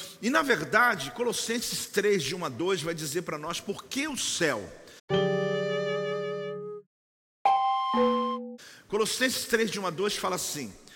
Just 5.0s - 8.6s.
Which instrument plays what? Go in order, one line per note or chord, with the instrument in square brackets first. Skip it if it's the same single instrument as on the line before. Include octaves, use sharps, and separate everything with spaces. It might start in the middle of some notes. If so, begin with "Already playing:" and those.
[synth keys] D3 F3 F#3 [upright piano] G4 G7 [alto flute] G#4 [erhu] D5
[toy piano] G5 [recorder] C6
[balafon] A#3 B4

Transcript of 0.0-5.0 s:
E na verdade, Colossenses 3, de 1 a 2, vai dizer para nós por que o céu.